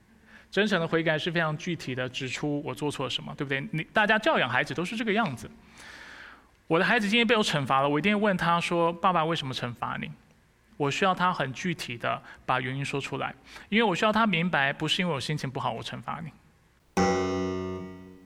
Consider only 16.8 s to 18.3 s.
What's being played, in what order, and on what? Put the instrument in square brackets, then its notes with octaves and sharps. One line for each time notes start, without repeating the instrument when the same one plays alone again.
[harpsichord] F#2 [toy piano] C#4 A#4 B4